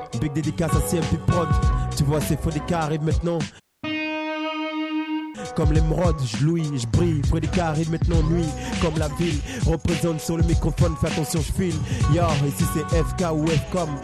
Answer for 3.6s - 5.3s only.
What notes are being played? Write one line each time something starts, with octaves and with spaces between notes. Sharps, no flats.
D#4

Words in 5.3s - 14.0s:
comme l'émeraude. Je louis, je brille. Frédérica arrive maintenant nuit comme la ville. Représente sur le microphone, fais attention, je file. Yo, ici c'est FK ou FCOM.